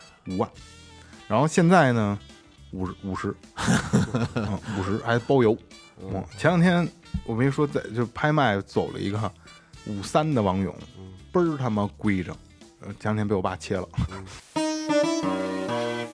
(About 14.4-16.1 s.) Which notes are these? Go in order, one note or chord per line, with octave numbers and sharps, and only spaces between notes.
D#4
D4
E4
F#2
A#2